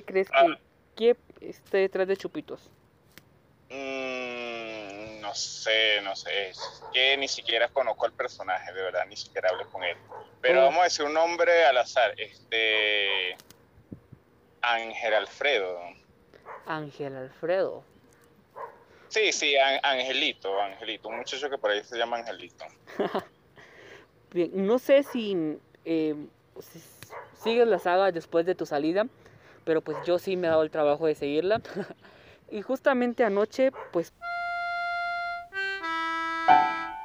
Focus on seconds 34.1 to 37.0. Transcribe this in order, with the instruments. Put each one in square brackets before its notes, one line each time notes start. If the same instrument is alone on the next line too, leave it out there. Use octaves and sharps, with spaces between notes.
[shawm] F5
G4
E4
[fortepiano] F#5 G5 A5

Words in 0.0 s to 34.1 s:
crees que, ah. que esté detrás de Chupitos? Mm, no sé, no sé. Es que ni siquiera conozco al personaje, de verdad, ni siquiera hablé con él. Pero oh. vamos a decir un nombre al azar. Este. Ángel Alfredo. Ángel Alfredo. Sí, sí, Angelito, Angelito. Un muchacho que por ahí se llama Angelito. Bien, no sé si, eh, si sigues la saga después de tu salida, pero pues yo sí me he dado el trabajo de seguirla. Y justamente anoche pues